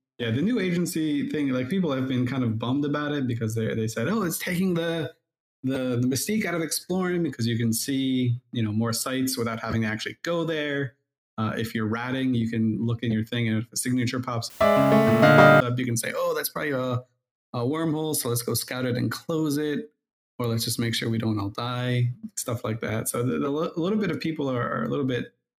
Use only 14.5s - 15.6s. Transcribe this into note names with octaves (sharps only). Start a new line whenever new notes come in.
G#3 D5 E5
C#3
A3
A#2
D3 D#5 F5
G3 D#5 F5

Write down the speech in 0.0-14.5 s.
Yeah, the new agency thing, like people have been kind of bummed about it because they they said, oh, it's taking the the the mystique out of exploring because you can see you know more sites without having to actually go there. Uh, if you're ratting, you can look in your thing, and if a signature pops